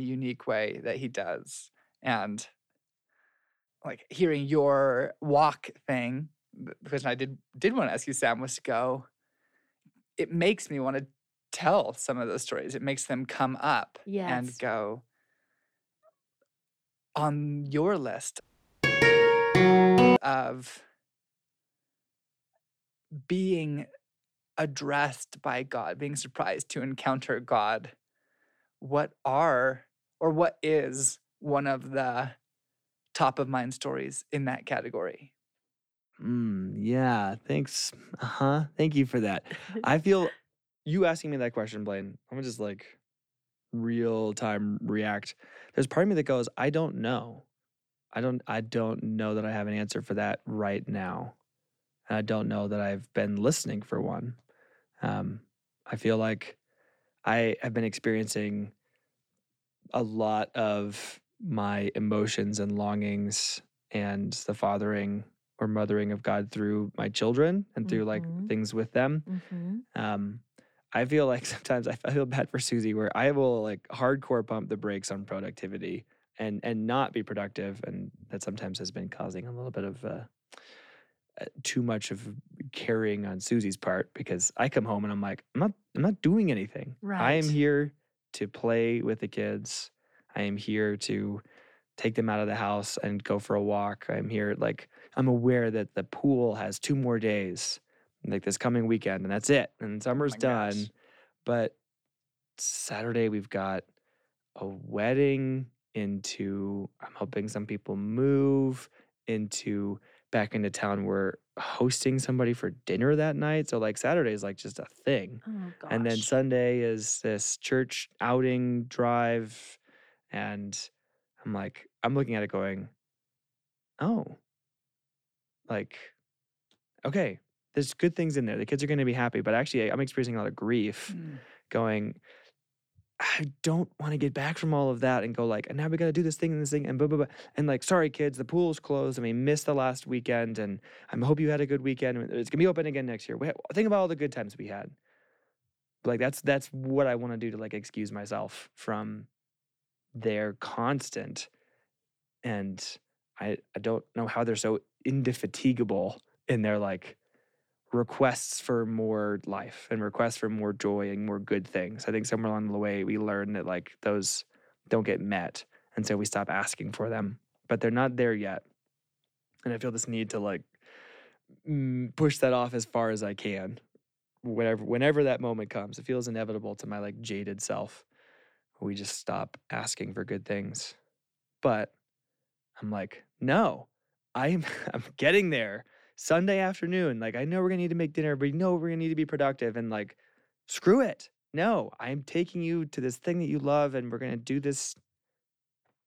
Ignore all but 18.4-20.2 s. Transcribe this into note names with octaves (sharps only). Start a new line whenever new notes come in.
C#5
A#4
F#3
B3